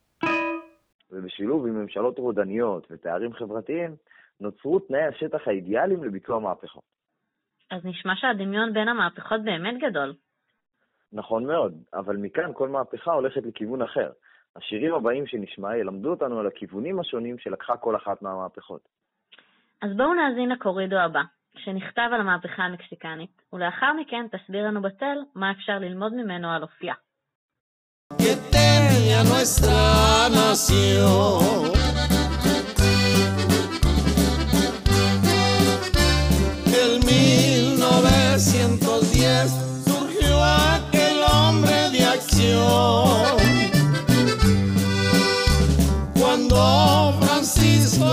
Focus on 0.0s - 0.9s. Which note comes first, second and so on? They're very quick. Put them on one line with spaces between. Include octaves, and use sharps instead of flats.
E4 D#5 D5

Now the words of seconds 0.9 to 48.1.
ובשילוב עם ממשלות רודניות ופערים חברתיים, נוצרו תנאי השטח האידיאליים לביצוע מהפכות. אז נשמע שהדמיון בין המהפכות באמת גדול. נכון מאוד, אבל מכאן כל מהפכה הולכת לכיוון אחר. השירים הבאים שנשמע ילמדו אותנו על הכיוונים השונים שלקחה כל אחת מהמהפכות. אז בואו נאזין לקורידו הבא, שנכתב על המהפכה המקסיקנית, ולאחר מכן תסביר לנו בתל מה אפשר ללמוד ממנו על אופייה. En 1910 surgió aquel hombre de acción.